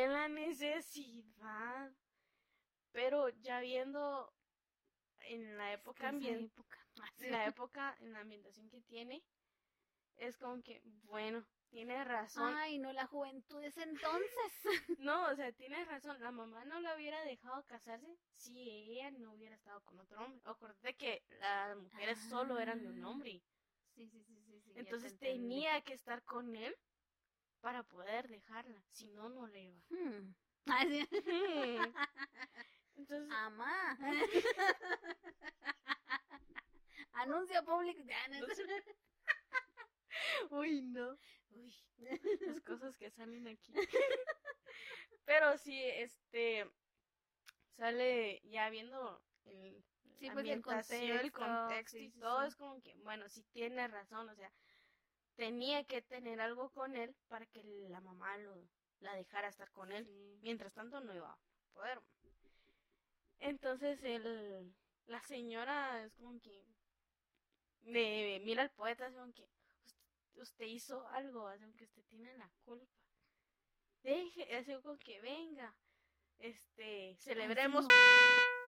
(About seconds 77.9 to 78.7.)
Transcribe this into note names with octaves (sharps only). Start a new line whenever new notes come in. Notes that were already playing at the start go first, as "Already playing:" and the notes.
Already playing: B4